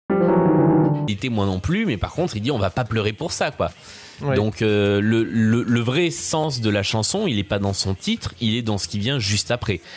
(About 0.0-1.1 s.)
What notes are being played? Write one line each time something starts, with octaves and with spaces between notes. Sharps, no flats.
F3 G3
F3
E3 F#3
D#3
D3 E3
D#3
D3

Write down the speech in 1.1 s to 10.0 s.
était, moi non plus, mais par contre, il dit on va pas pleurer pour ça, quoi. Ouais. Donc euh, le, le, le vrai sens de la chanson, il est pas dans son titre, il est dans ce qui vient juste après.